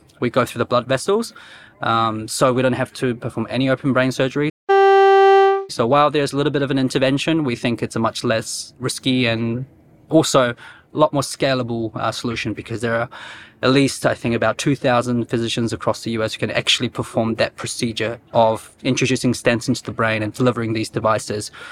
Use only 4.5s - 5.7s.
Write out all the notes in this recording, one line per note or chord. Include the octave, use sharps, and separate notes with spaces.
G4